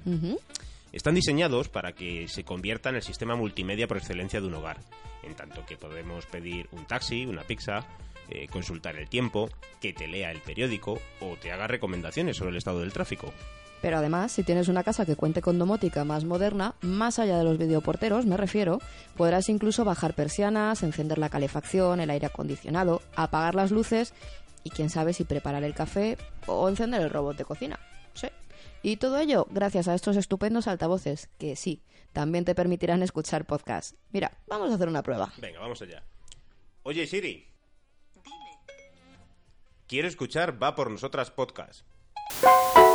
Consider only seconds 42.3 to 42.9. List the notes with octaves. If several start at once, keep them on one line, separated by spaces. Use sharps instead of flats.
C5 F#5 C6
F#4 A4 E5 B5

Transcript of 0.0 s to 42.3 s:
Están diseñados para que se convierta en el sistema multimedia por excelencia de un hogar, en tanto que podemos pedir un taxi, una pizza, eh, consultar el tiempo, que te lea el periódico o te haga recomendaciones sobre el estado del tráfico. Pero además, si tienes una casa que cuente con domótica más moderna, más allá de los videoporteros, me refiero, podrás incluso bajar persianas, encender la calefacción, el aire acondicionado, apagar las luces y quién sabe si preparar el café o encender el robot de cocina. Sí. Y todo ello gracias a estos estupendos altavoces, que sí, también te permitirán escuchar podcasts. Mira, vamos a hacer una prueba. Venga, vamos allá. Oye, Siri. Quiero escuchar Va por Nosotras Podcast.